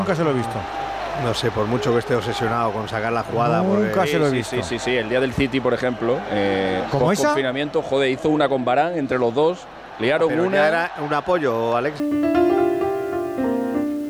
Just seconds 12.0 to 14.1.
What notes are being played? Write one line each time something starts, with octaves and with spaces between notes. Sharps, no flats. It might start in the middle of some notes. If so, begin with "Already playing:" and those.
Already playing: D4
D4
E4
F4
G4
F4
G4
F4
C4
A#3
D4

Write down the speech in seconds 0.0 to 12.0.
Nunca se lo he visto. No sé, por mucho que esté obsesionado con sacar la jugada. Nunca porque- se lo he visto. sí, sí, sí. El día del City, por ejemplo, eh, ¿Como con esa? confinamiento, joder, hizo una con Varane entre los dos. Liaron Pero una. ya era un apoyo, Alex.